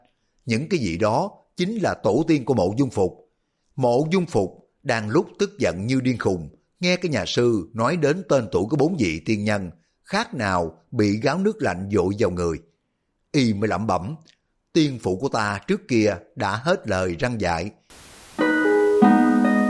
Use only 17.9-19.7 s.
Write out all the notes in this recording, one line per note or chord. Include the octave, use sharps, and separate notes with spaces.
D#4 B4
G#4
G#3 B3 D#4
D#5